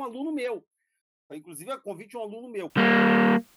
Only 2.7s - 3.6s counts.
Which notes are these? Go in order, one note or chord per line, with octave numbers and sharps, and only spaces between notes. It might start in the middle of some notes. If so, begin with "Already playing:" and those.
G3 A#3